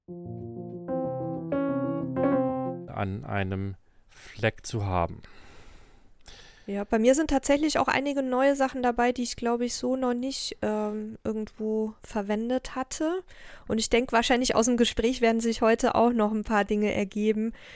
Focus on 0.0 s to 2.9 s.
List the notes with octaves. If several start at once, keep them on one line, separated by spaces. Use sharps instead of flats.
F3
A#2
A#2
F3
F3
E3 C4
C3
E3
E3
E3 C#4
C3
E3
C3
F3 C4
C#4
C3 C4
C3
F3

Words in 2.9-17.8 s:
an einem Fleck zu haben. Ja, bei mir sind tatsächlich auch einige neue Sachen dabei, die ich glaube ich so noch nicht ähm, irgendwo verwendet hatte. Und ich denke, wahrscheinlich aus dem Gespräch werden sich heute auch noch ein paar Dinge ergeben,